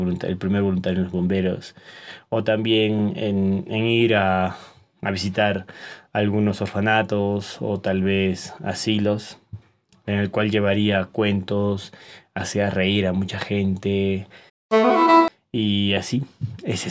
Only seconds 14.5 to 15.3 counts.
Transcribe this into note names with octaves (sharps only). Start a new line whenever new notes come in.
A3
B3
F#4
E4
E4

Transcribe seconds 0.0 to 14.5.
el primer voluntario en los bomberos, o también en, en ir a, a, visitar algunos orfanatos o tal vez asilos, en el cual llevaría cuentos, hacía reír a mucha gente